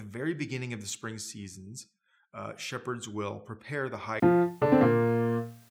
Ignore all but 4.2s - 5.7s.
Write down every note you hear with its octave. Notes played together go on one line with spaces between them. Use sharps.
F3 F4
D3 D4
C4
A#2 A#3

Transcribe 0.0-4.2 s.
the very beginning of the spring seasons, uh, shepherds will prepare the high